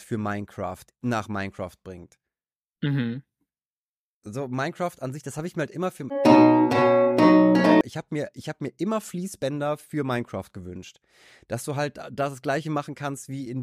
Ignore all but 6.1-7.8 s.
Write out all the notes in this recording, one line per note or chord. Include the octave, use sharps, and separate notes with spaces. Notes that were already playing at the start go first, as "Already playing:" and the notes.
Already playing: C#4
B2 D#4
B2 C#4
F#3 D#4
C#4
A3 D#4